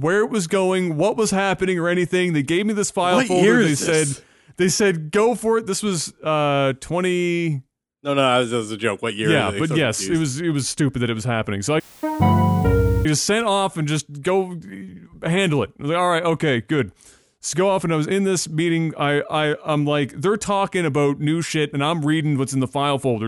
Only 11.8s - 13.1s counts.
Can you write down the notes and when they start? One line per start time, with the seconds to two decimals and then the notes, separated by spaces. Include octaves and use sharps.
12.03 D#4
12.19 G2 D3 F3 A3 F#5 B5
12.64 B1 F#2 A2 A#4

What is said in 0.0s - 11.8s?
where it was going, what was happening, or anything. They gave me this file What folder. they this? said they said go for it. This was uh 20 No, no, that was, that was a joke. What year? yeah, but so yes, confused? it was it was stupid that it was happening. So I